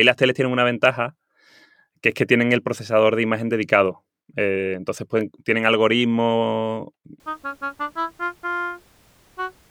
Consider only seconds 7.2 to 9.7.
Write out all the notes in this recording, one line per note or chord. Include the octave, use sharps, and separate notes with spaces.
D#4
C#4
C#4
D4
E4
F4
F4
F#4